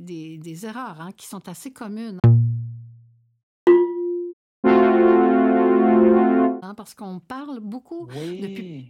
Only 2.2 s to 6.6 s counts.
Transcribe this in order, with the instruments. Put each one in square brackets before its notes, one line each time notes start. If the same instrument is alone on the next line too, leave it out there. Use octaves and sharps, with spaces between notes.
[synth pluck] A#2
[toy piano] F4
[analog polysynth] A3 C4 F4 F#4